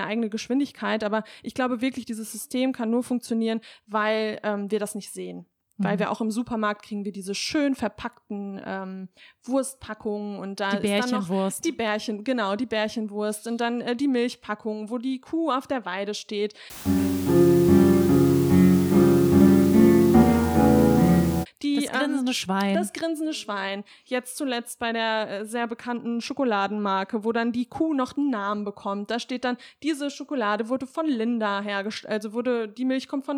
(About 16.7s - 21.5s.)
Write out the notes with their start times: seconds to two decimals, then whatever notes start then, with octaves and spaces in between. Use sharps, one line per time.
16.85 F#2 G3
17.26 C#3 F3
17.67 F#2 G3
18.09 C#3 F3
18.50 F#2 F#3
18.91 C#3 F3 G3
19.32 F#2 G3
19.73 C#3 F3 A3
20.14 E2 A#3
20.55 C#3 E3 A3
20.96 E2 F3